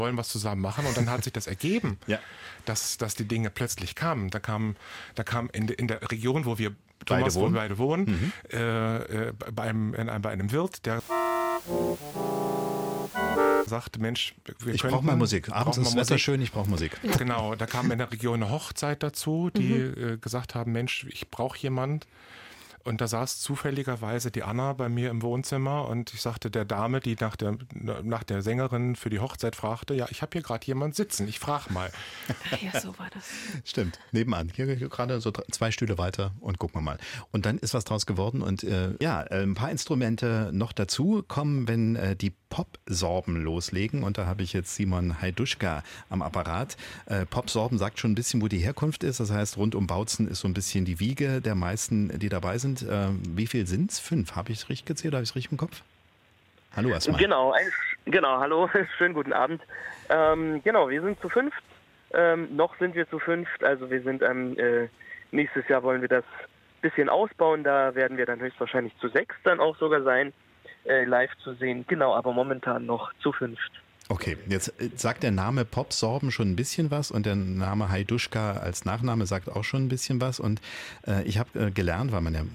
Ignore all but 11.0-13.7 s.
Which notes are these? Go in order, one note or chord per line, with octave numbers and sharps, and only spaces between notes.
F4 E5 A#5 D6
E2 A#2 F3
D3
C#3 E3 G3
D#2 G3 A3 F#5 B5 F#6
D4 G4 A4 A#4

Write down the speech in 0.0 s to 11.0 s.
wollen was zusammen machen und dann hat sich das ergeben, ja. dass, dass die Dinge plötzlich kamen. Da kam, da kam in, in der Region, wo wir Thomas, beide wohnen, wo beide wohnen mhm. äh, äh, bei, einem, in einem, bei einem Wirt, der